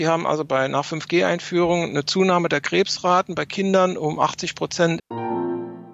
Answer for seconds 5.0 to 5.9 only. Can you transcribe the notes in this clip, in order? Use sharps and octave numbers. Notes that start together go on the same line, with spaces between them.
A#2 A#5
G5
A5
F3 A3 C4